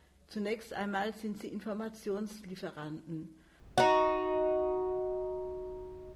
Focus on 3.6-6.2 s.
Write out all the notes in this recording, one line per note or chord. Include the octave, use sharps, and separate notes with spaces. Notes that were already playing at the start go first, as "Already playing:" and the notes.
D#4 F#4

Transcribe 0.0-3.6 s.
Zunächst einmal sind sie Informationslieferanten.